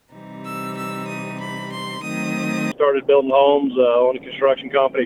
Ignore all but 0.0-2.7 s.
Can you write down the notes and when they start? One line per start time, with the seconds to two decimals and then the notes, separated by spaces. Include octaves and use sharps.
0.13 C3 E3 G3 C4 D#4
0.45 E6
0.76 E6
1.07 D#6
1.40 B5
1.71 C6
2.03 D#3 F#3 A3 C4 D#6